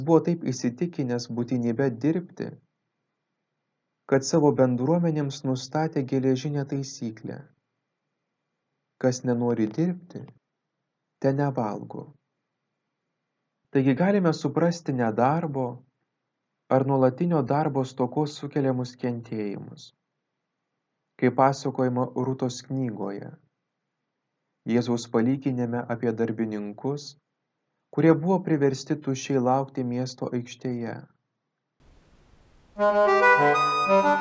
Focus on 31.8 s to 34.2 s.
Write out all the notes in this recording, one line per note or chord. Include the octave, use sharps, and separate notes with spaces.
G#3
G#3
G4
B4
D3
D#6
G3
D4